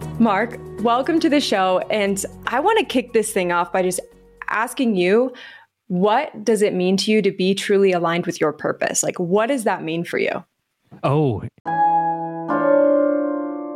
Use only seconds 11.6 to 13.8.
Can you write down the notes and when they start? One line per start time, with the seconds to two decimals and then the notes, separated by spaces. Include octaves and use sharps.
11.65 E3 G#5
12.48 D4 F4 C5 C#5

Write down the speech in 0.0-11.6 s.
Mark, welcome to the show. And I want to kick this thing off by just asking you what does it mean to you to be truly aligned with your purpose? Like, what does that mean for you? Oh,